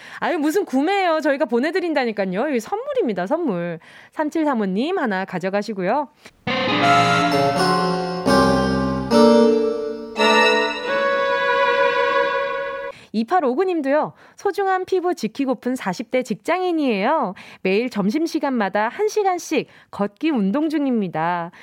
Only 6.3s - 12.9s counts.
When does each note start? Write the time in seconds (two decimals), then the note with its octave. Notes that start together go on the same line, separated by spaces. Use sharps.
6.47 B3 C5
6.68 D4 G#4
6.82 F5 E6 F6
7.32 C#3 A5
7.56 F3 F4 F#4
8.26 C2 C#4 F4 G4
9.11 A#3 D4 A4
10.18 A3 D4 B4 A#5 E6
10.84 B4 C#5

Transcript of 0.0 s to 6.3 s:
아유, 무슨 구매예요. 저희가 보내드린다니까요. 이 선물입니다, 선물. 3735님 하나 가져가시고요.